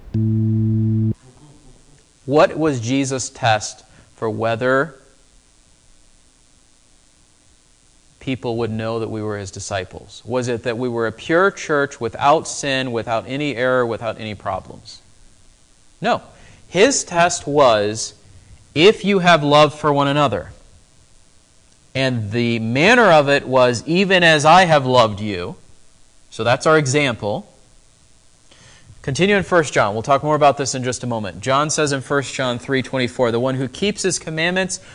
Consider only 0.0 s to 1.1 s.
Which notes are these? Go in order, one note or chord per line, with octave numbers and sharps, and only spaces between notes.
A2